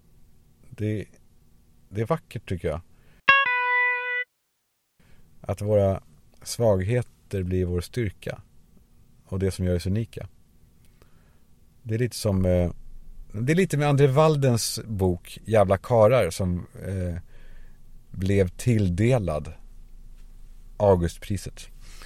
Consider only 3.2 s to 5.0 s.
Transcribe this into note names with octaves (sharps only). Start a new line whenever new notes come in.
C#5
B4